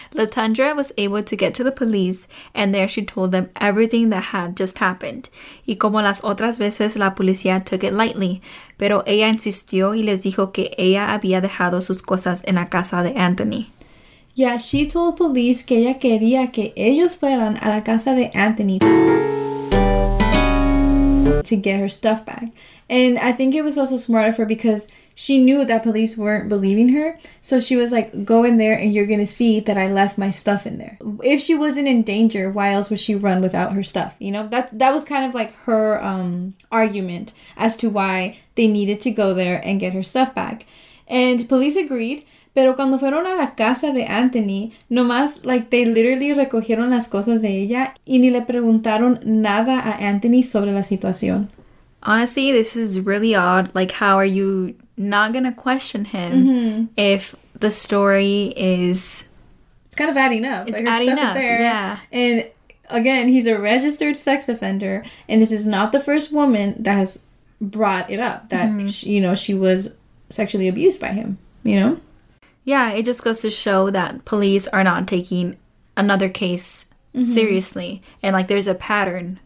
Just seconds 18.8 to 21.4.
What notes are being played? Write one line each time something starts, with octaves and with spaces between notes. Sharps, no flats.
A2 C#3 F#3 A4
G#4 A#4
D#1 G2 G3 A#4 D5
D1 A3 B4
C#4 F#4 D#5
D3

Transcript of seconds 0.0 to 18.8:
Latundra was able to get to the police, and there she told them everything that had just happened. Y como las otras veces, la policía took it lightly, pero ella insistió y les dijo que ella había dejado sus cosas en la casa de Anthony. Yeah, she told police que ella quería que ellos fueran a la casa de Anthony